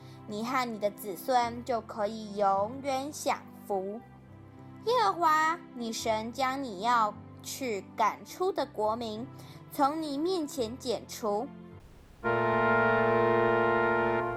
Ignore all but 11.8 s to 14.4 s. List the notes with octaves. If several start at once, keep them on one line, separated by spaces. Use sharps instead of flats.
A#2 A3 F4 A#4